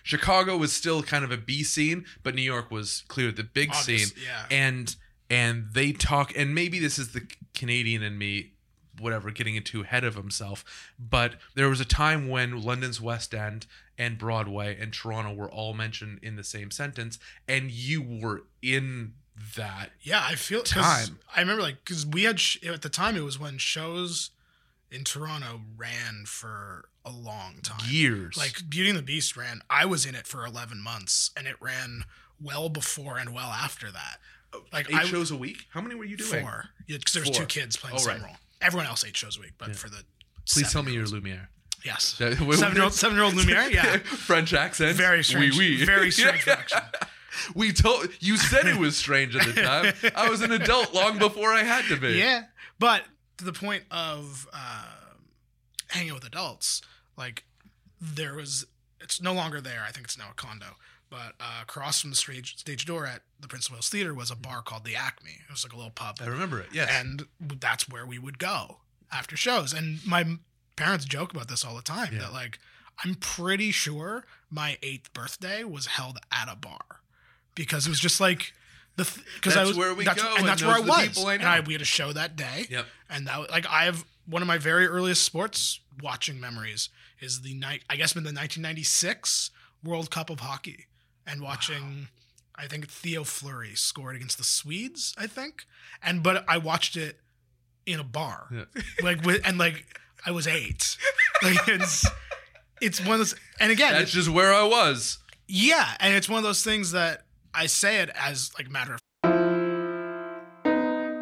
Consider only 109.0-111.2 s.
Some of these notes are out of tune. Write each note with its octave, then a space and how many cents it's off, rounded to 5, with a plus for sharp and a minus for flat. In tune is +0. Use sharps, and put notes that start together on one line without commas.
F3 -5 E4 +0
B3 +30 D#4 +0